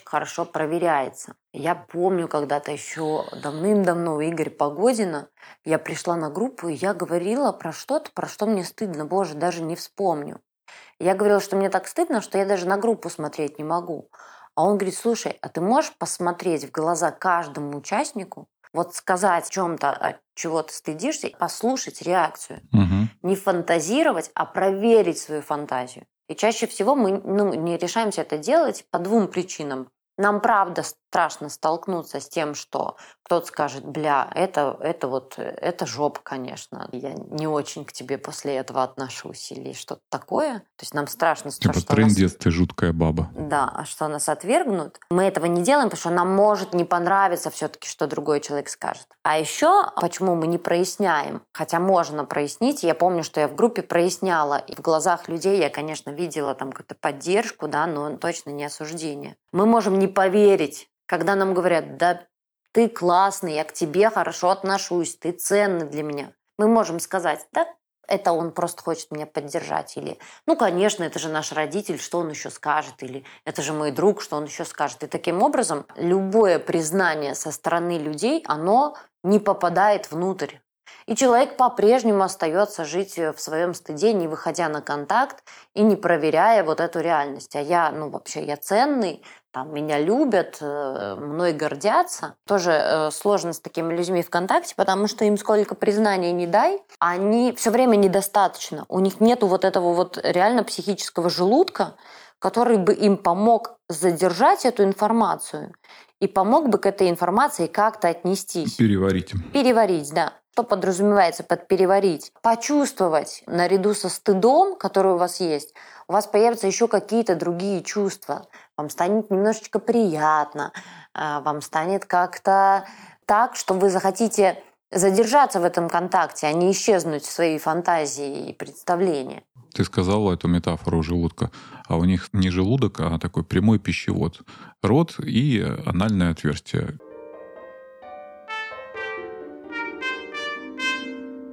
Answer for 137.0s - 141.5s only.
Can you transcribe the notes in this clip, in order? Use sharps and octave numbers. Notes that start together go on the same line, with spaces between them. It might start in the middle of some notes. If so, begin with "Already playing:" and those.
Already playing: D#4 G4 A4 C5
A#4 D5
C5 D#5
C5 D#5
D5 F#5
A4
C5 D#5
G4 A4 C5
F#4 A4
D4 F#4
D#4 G4
A#4
F#4 A4
C5
G4 A#4
G4 A#4 D5
C4 D#4
A#3 D4 C5
C4
A#3